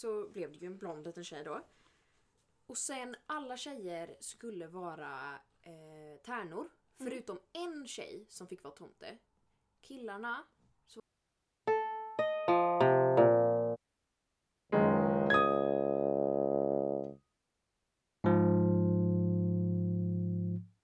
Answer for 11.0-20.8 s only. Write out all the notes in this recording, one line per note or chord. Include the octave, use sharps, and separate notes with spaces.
A4
D#5
F3
C3
A#2
F#1 C#2 D#3 G#3
D#6 G#6
G#2 F3